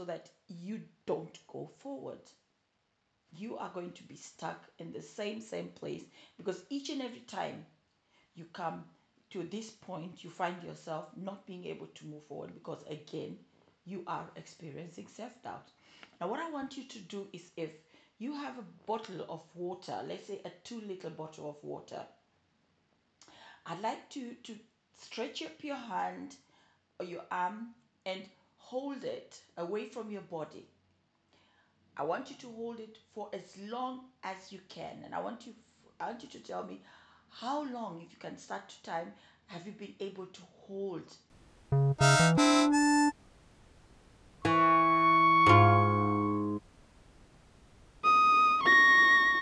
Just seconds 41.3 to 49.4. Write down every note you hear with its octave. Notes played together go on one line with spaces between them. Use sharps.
C#3
C#3 D#4 E5 F5
E3
C4 D4 E4
A5
E3 C#6
G#2 F4
D#6
C#6 A#6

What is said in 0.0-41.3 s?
that you don't go forward. You are going to be stuck in the same, same place because each and every time you come to this point, you find yourself not being able to move forward because, again, you are experiencing self doubt. Now, what I want you to do is if you have a bottle of water, let's say a two liter bottle of water, I'd like to, to stretch up your hand or your arm and hold it away from your body. I want you to hold it for as long as you can. And I want you I want you to tell me how long, if you can start to time, have you been able to hold